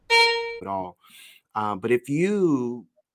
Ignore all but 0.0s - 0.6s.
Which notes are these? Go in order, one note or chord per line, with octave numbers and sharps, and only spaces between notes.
A#4